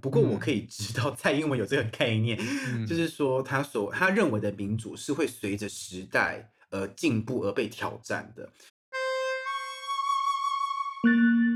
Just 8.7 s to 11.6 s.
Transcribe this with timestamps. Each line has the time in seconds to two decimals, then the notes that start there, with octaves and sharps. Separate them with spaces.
8.93 C5
9.46 C#6
11.04 A#3 F#6 A6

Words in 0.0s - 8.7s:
不过我可以知道蔡英文有这个概念，就是说他所他认为的民主是会随着时代。而进步而被挑战的，